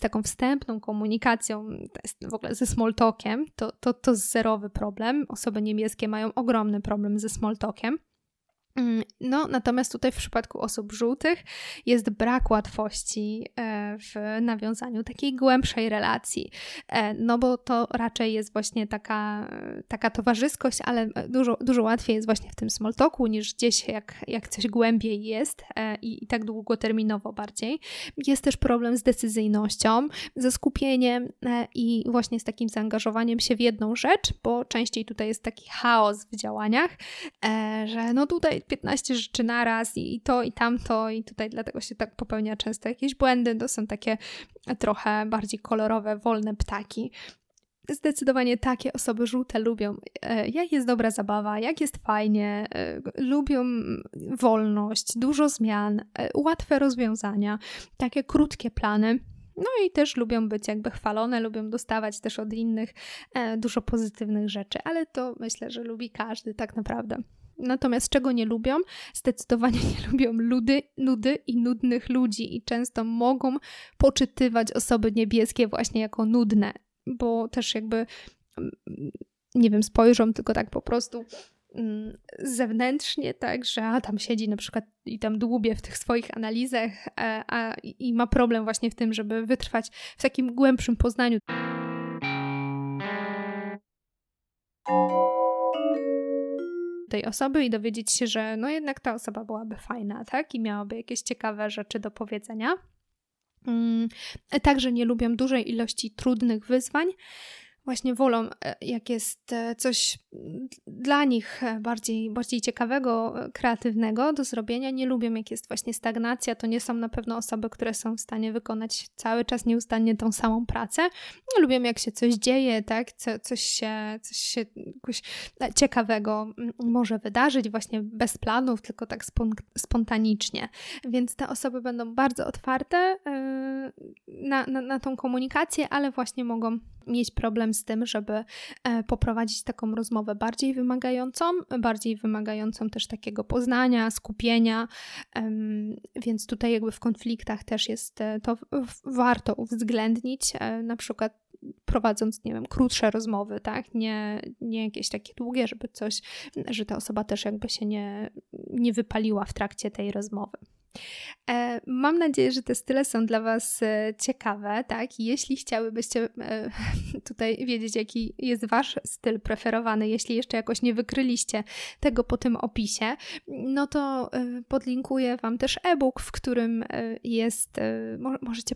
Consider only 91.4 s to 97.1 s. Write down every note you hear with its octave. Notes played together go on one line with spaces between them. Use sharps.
E3 A#3 C4
C#3 G5
G3 G#3
F#3 D4 C5 F#5 G#5 B5
E4 C5 D5 F#5 B5
D4 D#4 C#5 E5
C#4 A#4 C#5
F4